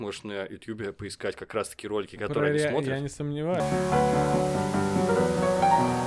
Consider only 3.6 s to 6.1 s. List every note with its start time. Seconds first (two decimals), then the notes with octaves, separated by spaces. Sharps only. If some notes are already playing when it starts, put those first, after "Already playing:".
Already playing: D2 C#5
3.72 F#3
3.92 D2 B4
4.13 D3
4.34 F#3
4.55 G2
4.74 G2
4.96 F#3
5.09 A#4
5.16 E2 B4
5.36 F#3
5.42 C#5
5.56 E2
5.62 G5
5.71 A#5
5.78 B2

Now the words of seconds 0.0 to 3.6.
Можешь на Ютубе поискать как раз-таки ролики, которые Про они смотрят. Я не сомневаюсь.